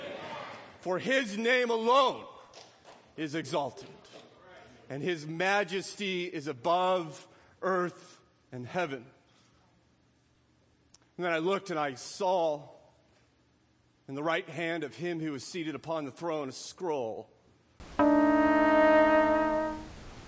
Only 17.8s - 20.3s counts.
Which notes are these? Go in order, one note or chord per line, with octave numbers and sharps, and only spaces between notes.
A3 D4 D#4 D#5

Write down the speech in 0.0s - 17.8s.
For his name alone is exalted and his majesty is above earth and heaven. And then I looked and I saw in the right hand of him who was seated upon the throne a scroll